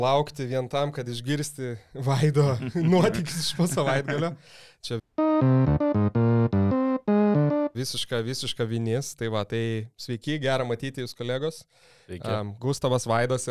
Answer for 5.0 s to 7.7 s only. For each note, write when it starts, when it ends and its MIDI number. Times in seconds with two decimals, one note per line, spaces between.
5.18 5.40 63
5.41 5.65 48
5.67 5.76 38
5.80 5.92 62
5.94 6.08 44
6.15 6.46 46
6.53 6.71 43
6.71 6.96 60
7.08 7.34 56
7.35 7.49 50
7.50 7.67 62